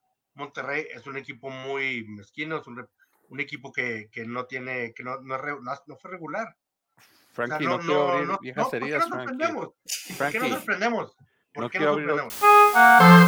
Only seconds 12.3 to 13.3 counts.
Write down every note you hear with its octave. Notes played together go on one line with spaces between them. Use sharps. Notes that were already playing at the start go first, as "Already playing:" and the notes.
G#4
A#3 F#5
F3 A4 C5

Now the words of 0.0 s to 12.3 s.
Monterrey es un equipo muy mezquino, es un, un equipo que, que, no tiene, que no, no, no fue regular. Frankie, o sea, no, no, quiero abrir viejas heridas, ¿por qué nos sorprendemos? ¿Por qué nos sorprendemos? ¿Por no qué quiero nos sorprendemos?